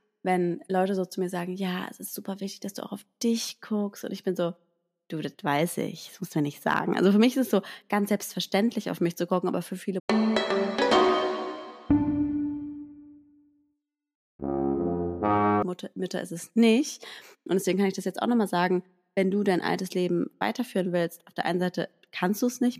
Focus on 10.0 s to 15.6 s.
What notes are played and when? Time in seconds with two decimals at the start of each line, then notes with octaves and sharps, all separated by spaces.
10.09 A3
10.36 E5
10.50 G3
10.78 C#4 B4
10.91 D#4 F4 F#4
11.90 D4
14.41 C#2
14.77 F2
15.22 G#2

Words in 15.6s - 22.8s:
Mutter, Mütter ist es nicht. Und deswegen kann ich das jetzt auch nochmal sagen, wenn du dein altes Leben weiterführen willst, auf der einen Seite kannst du es nicht